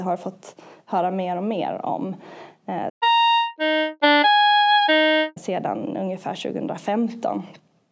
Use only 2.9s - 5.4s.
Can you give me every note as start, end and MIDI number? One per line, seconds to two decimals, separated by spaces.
3.03 3.45 82
3.60 3.86 63
4.03 4.20 62
4.24 4.88 80
4.89 5.23 63